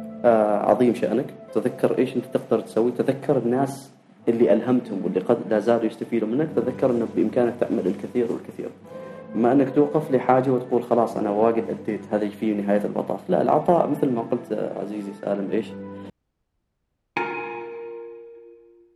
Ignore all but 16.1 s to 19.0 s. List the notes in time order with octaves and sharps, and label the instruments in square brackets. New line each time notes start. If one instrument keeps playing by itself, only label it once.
[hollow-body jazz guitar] F4 A#4 G#5 A#5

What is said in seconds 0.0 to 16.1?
آه عظيم شأنك. تذكر إيش أنت تقدر تسوي. تذكر الناس اللي ألهمتهم واللي قد لا زالوا يستفيدوا منك. تذكر انه بإمكانك تعمل الكثير والكثير. ما أنك توقف لحاجة وتقول خلاص أنا واقف أديت هذا في نهاية المطاف لا العطاء مثل ما قلت عزيزي سالم إيش؟